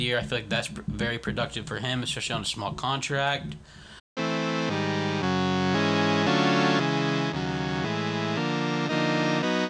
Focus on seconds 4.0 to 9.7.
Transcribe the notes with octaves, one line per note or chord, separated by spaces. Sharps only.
E3 A3 C4
G#2 D#3 G3
F#2 C#3 F#3
G#2 E3 G#3 C#4
D3 F#3 A3 C#4 F4
C#3 E3 G#3
D#2 C#3 F#3
A2 E3 G#3
D3 F3 A#3
D3 F3 A#3 D#4
F#3 B3 D#4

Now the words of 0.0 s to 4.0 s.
the year, I feel like that's pr- very productive for him, especially on a small contract.